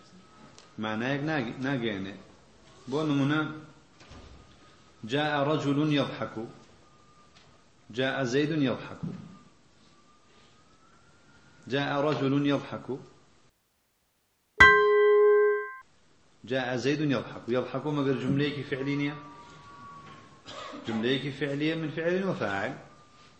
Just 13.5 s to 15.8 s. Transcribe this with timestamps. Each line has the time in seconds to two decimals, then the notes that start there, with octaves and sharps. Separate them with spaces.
14.60 G#4 C6 G6 B6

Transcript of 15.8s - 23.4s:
جاء زيد يضحك. يضحك مقر جمليك فعلية جمليك فعلية من فعل وفاعل.